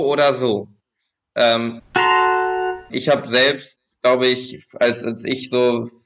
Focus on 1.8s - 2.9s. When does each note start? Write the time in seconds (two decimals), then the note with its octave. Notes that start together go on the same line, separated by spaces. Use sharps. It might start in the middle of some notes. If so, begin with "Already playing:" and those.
1.96 F#4 A4 A5 A#5 C6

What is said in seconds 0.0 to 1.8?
oder so. Ähm,